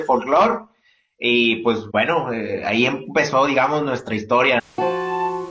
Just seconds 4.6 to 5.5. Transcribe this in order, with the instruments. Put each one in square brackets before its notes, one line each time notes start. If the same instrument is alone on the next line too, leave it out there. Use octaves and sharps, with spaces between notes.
[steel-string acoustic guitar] F3 F#4 [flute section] A5